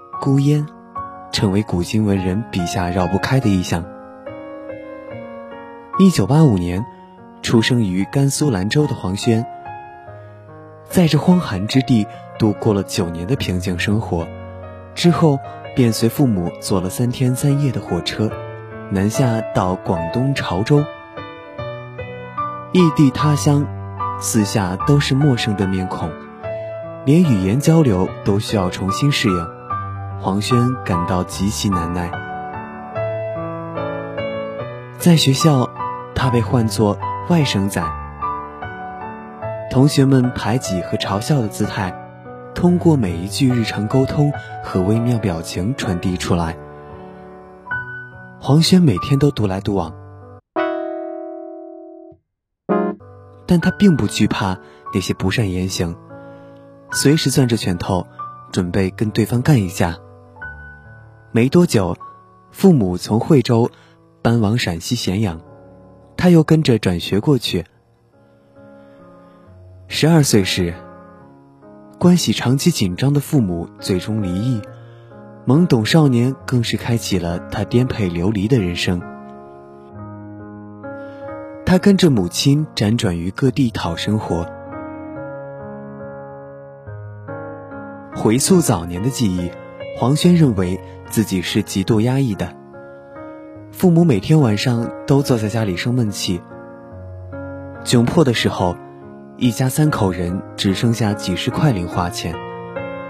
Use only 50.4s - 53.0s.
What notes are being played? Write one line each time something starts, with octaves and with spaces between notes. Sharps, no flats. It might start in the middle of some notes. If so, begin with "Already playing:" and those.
E4 F#4 D#5 E5 F#5
F#3 G#3 D#4 F4 G#4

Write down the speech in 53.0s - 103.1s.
但他并不惧怕那些不善言行，随时攥着拳头，准备跟对方干一架。没多久，父母从惠州搬往陕西咸阳，他又跟着转学过去。十二岁时，关系长期紧张的父母最终离异，懵懂少年更是开启了他颠沛流离的人生。他跟着母亲辗转于各地讨生活。回溯早年的记忆，黄轩认为自己是极度压抑的。父母每天晚上都坐在家里生闷气，窘迫的时候。一家三口人只剩下几十块零花钱。